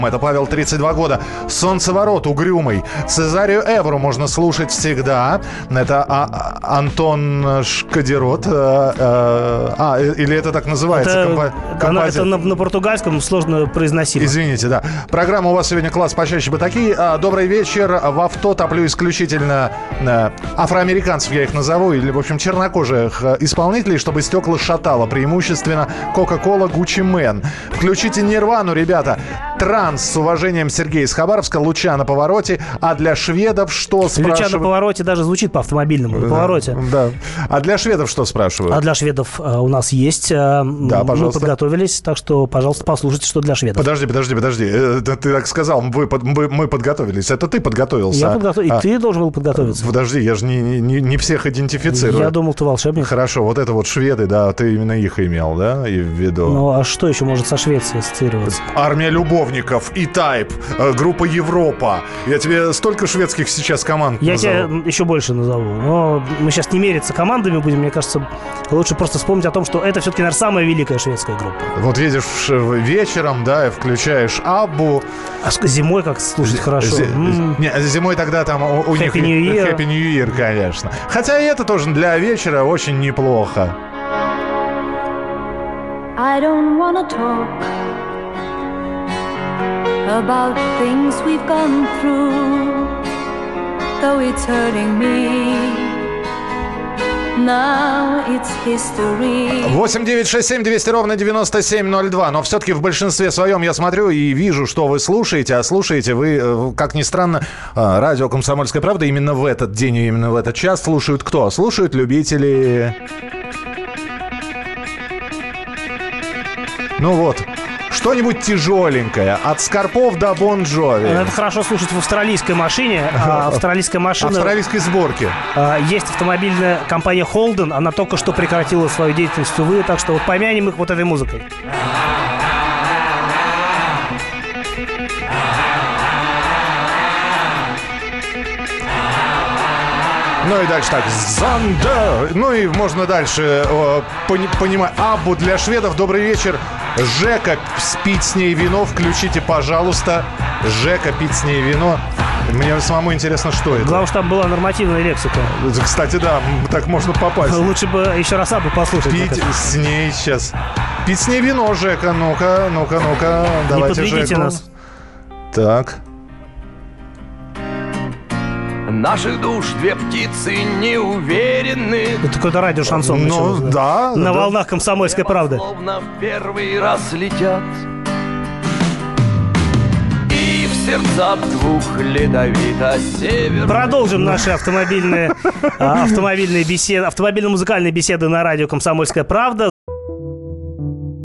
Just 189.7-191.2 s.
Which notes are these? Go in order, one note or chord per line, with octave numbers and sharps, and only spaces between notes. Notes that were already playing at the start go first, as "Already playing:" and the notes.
E2 B4
E4
D3
E2
D3